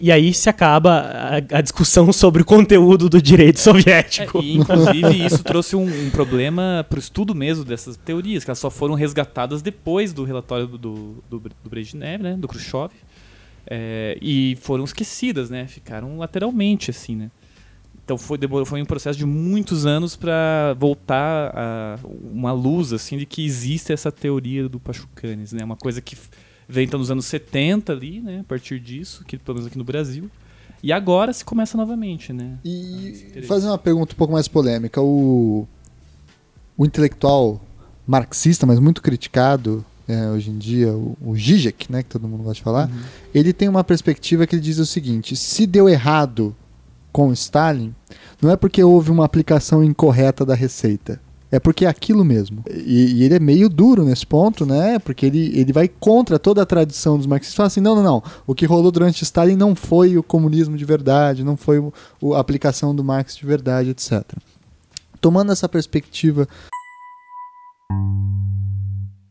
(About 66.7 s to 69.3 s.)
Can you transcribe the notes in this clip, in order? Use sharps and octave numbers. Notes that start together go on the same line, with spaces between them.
B5
G2